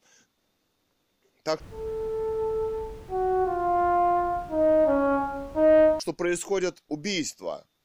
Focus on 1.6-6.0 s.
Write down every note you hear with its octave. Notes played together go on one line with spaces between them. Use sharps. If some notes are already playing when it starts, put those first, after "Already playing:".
A4
F#4
F4
D#4
C#4
D#4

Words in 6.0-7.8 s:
что происходят убийства.